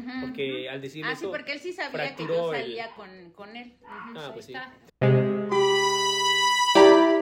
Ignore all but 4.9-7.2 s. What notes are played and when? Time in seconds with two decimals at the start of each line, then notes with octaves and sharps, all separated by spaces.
5.01 C3 G#3
5.52 G4 B5
6.75 E4 G4 D5 A#5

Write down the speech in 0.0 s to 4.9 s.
Porque al decirle Ah, sí, eso. porque él sí sabía que yo el- salía con, con él. Ah, pues sí. está.